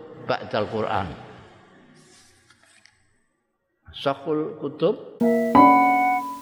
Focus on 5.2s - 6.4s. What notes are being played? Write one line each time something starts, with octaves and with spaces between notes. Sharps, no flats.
A#3 E5
C#4 D4 F#5 B5